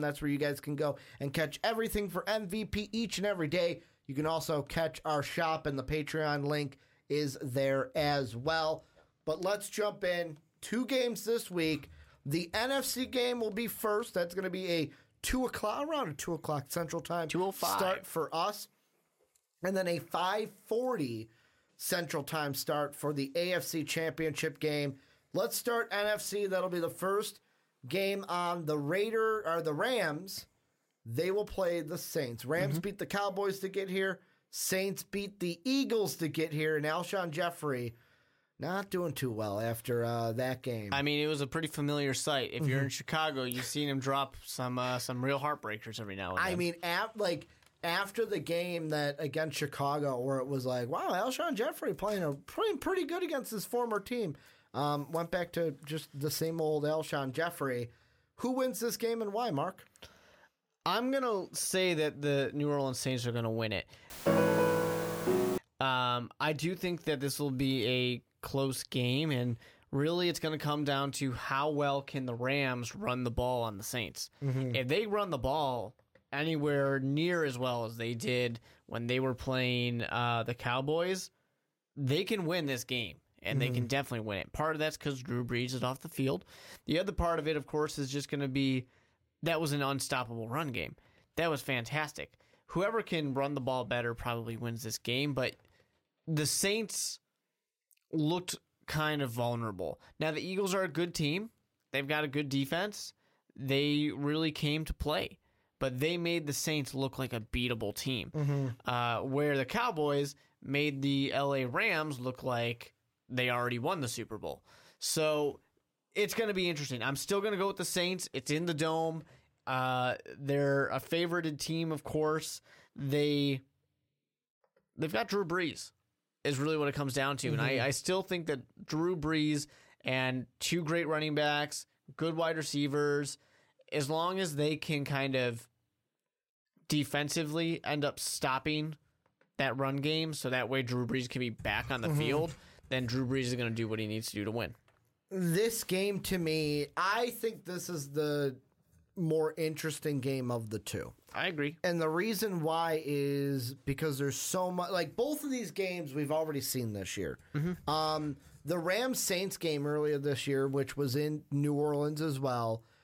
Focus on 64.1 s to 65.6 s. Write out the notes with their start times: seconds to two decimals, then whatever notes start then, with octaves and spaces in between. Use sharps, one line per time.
64.26 G#1 G#2 E3 C#5
64.37 B4
64.47 A4
64.58 B4
65.27 C#2 B2 F#3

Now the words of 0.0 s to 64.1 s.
That's where you guys can go and catch everything for MVP each and every day. You can also catch our shop, and the Patreon link is there as well. But let's jump in. Two games this week. The NFC game will be first. That's going to be a two o'clock around a two o'clock Central Time 2:05. start for us, and then a five forty Central Time start for the AFC Championship game. Let's start NFC. That'll be the first game on the Raider or the Rams. They will play the Saints. Rams beat the Cowboys to get here. Saints beat the Eagles to get here, and Alshon Jeffery not doing too well after uh, that game. I mean, it was a pretty familiar sight. If you're in Chicago, you've seen him drop some uh, some real heartbreakers every now and then. I mean, ap- like after the game that against Chicago, where it was like, wow, Alshon Jeffery playing a playing pretty good against his former team. Um, went back to just the same old Alshon Jeffery. Who wins this game and why, Mark? I'm gonna say that the New Orleans Saints are gonna win it.